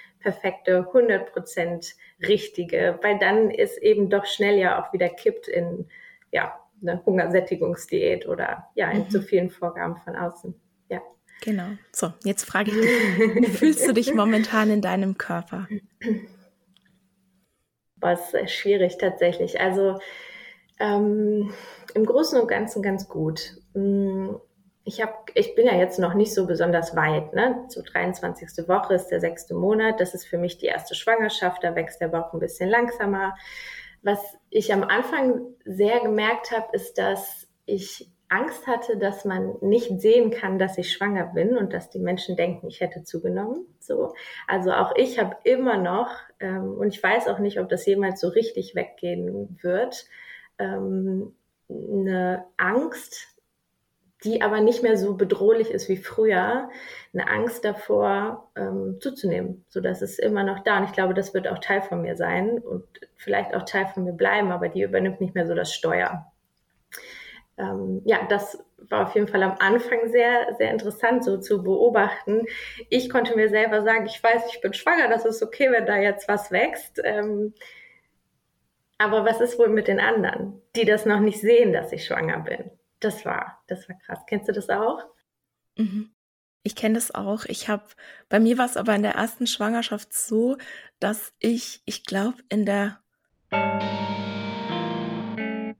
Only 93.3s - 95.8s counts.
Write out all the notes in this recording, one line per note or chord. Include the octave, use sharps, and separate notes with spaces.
G#2 G3 C#5 D#5 A5 F6
A2 A#4
E3 F4
A3 C#4